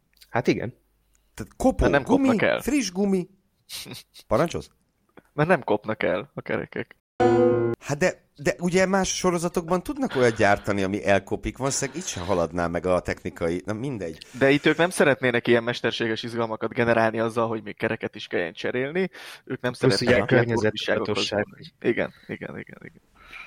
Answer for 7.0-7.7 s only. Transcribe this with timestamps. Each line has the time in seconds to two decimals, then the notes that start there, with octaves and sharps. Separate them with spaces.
7.20 A#2 B3
7.51 A#2